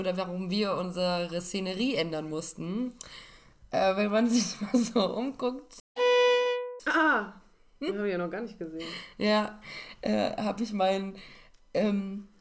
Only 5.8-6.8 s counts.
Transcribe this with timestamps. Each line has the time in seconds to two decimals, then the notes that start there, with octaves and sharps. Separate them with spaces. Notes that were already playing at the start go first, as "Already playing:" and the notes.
5.98 B4